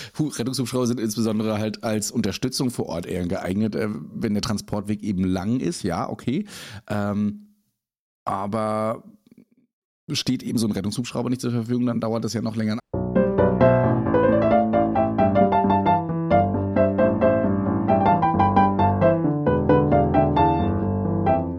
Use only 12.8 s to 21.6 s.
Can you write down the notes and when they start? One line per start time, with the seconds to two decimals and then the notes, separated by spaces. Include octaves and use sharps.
12.93 B1
13.15 G3 C5
13.38 B1 B4 D5
13.60 B2 C5 E5
13.83 A1
14.06 A1
14.14 B4
14.23 C5
14.28 A2 D5
14.42 E5
14.51 A2 D5 F5
14.73 A1 D5 F5
14.95 A1 E5 G5
15.18 G2 E5 G5
15.35 D5 F5
15.41 G3
15.52 F5 A5
15.64 G2
15.69 F5 A5
15.86 E3 F5 A5
16.09 E3
16.31 G1 D5 F5
16.54 G2
16.76 G2 C5 E5
16.98 A1 C5 E5
17.21 A1 C5 E5
17.44 G2
17.66 A1
17.88 G2 E5 G5
18.01 G5
18.06 F5 A5
18.12 E3
18.22 G5 B5
18.34 G1
18.39 G5 B5
18.56 G2 G5 B5
18.79 G1 F5 A5
19.01 E3 C5 E5
19.24 D3
19.46 E1 B4
19.69 D3 B4
19.91 E1 D5 F5
20.14 D3 E5 G5
20.36 E2 F5 A5
20.59 G1
20.82 G1
21.05 E3
21.26 F2 E5 G5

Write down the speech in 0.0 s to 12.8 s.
Rettungshubschrauber sind insbesondere halt als Unterstützung vor Ort eher geeignet, äh, wenn der Transportweg eben lang ist. Ja, okay. Ähm, aber steht eben so ein Rettungshubschrauber nicht zur Verfügung, dann dauert das ja noch länger, einen